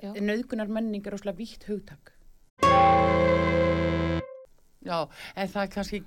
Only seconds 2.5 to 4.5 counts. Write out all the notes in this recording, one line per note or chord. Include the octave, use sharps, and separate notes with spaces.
E2 A2 G3 C5 C#5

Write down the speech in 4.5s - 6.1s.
Já, en það kannski